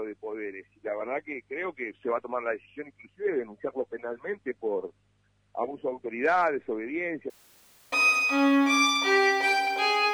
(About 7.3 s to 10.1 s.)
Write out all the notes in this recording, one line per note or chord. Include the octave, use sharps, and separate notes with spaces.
D#6
C#4
D6
G4
G5
G#4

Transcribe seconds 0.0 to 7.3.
de poderes y la verdad que creo que se va a tomar la decisión inclusive de denunciarlo penalmente por abuso de autoridad, desobediencia,